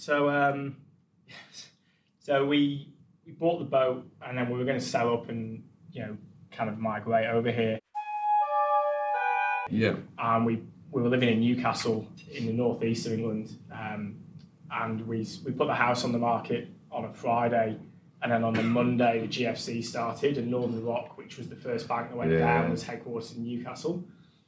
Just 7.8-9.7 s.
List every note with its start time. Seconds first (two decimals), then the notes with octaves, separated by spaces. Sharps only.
7.95 G#5
8.40 D5
9.14 B4 G5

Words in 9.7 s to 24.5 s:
Yeah. and we we were living in Newcastle in the northeast of England, um, and we we put the house on the market on a Friday, and then on the Monday the GFC started, and Northern Rock, which was the first bank that went Yeah. down, was headquartered in Newcastle.